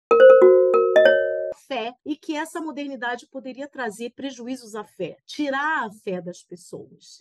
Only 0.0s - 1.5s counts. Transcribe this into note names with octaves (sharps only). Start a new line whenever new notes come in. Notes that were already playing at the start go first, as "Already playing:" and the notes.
A#4
C5
A#4
F#4
A#4
D#5
C#5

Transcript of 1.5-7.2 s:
fé e que essa modernidade poderia trazer prejuízos à fé, tirar a fé das pessoas,